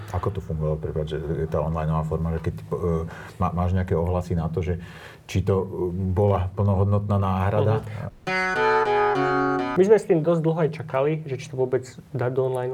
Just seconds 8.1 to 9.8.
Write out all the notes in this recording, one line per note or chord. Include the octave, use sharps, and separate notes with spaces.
F#3
B2 A4
B2 G#4
C#3 F#4
B2